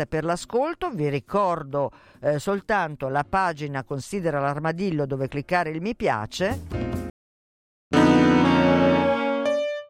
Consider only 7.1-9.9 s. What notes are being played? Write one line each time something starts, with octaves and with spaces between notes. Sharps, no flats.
F2 D3 B3 D#4
A#3 C#4
D5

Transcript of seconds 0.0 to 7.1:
per l'ascolto, vi ricordo eh, soltanto la pagina Considera l'armadillo dove cliccare il mi piace